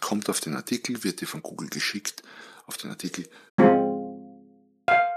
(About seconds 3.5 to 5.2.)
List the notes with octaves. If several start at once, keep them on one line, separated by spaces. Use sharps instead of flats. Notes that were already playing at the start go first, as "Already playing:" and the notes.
G#3 C4 F4
F5